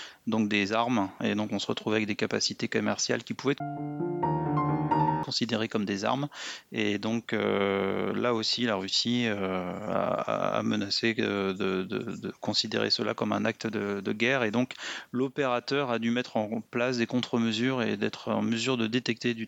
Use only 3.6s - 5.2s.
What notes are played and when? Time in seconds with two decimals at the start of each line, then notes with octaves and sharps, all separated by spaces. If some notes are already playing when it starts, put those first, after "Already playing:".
Already playing: D3 F5
3.77 D3
4.00 F3
4.22 D#2 A#5
4.45 D3
4.57 C6
4.68 D#2
4.91 D#2 A#5
4.99 A5
5.07 A#5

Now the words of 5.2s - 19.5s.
considérées comme des armes. Et donc euh, là aussi, la Russie euh, a, menacé de, considérer cela comme un acte de, guerre. Et donc l'opérateur a dû mettre en place des contre-mesures et d'être en mesure de détecter du